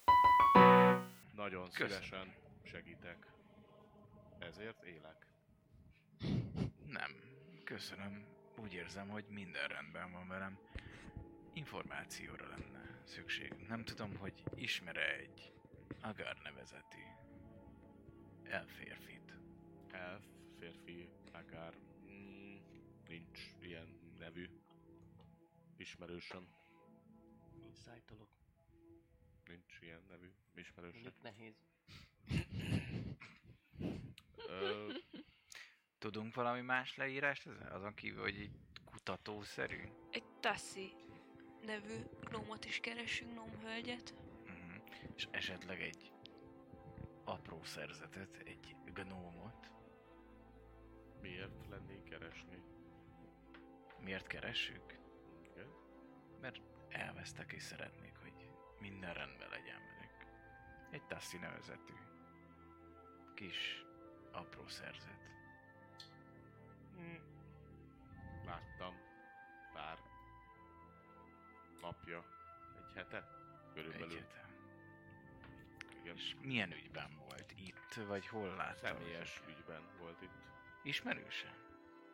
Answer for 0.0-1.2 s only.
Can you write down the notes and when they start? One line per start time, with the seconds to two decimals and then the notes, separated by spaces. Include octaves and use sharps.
0.08 B5
0.24 B5
0.40 C#6
0.55 B2 F#3 B3 B5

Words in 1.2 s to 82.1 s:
Nagyon Köszönöm. szívesen segítek. Ezért élek. Nem. Köszönöm. Úgy érzem, hogy minden rendben van velem. Információra lenne szükség. Nem tudom, hogy ismere egy Agar nevezeti elférfit. Elf, férfi, akár mm, nincs ilyen nevű ismerősöm. Insight-olok. Nincs ilyen nevű ismerősöm. Mondjuk nehéz. Ö, Tudunk valami más leírást? ezen? Azon kívül, hogy egy kutatószerű? Egy Tassi nevű gnómot is keresünk, gnómhölgyet. Uh-huh. És esetleg egy apró szerzetet, egy gnómot. miért lennék keresni? Miért keressük? Igen? Mert elvesztek és szeretnék, hogy minden rendben legyen velük. Egy Tassi nevezetű kis apró szerzet. Láttam pár napja, egy hete körülbelül. Egy hete. Igen. És milyen ügyben volt? Itt, vagy hol látta? Személyes ügyben volt itt. Ismerőse?